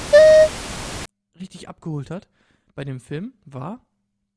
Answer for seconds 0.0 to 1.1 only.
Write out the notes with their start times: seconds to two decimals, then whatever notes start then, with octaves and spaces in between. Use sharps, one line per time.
0.13 D5
0.18 D#5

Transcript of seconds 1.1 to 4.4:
richtig abgeholt hat bei dem Film war,